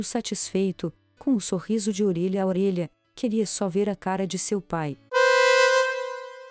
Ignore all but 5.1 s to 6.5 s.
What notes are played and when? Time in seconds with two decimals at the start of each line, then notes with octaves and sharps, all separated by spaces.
5.14 B4 C5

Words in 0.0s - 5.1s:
satisfeito, com um sorriso de orelha a orelha, queria só ver a cara de seu pai,